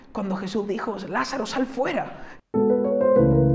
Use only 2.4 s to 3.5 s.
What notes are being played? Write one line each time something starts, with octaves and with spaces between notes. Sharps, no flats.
B2 G#3 B3 A4
B4
C#5
C5
C#2 C#3 E3 A3 B4
A#4